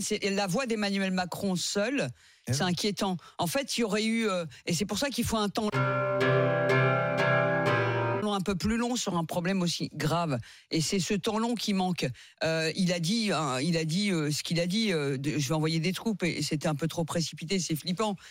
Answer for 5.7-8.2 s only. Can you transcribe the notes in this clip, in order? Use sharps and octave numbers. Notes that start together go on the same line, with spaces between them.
C3 E3 G3
C3 E3 G3
C3 E3 G3
C3 E3 G3
A#2 G3 B3 E4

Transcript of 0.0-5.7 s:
C'est la voix d'Emmanuel Macron seul. C'est inquiétant. En fait, il y aurait eu, euh, et c'est pour ça qu'il faut un temps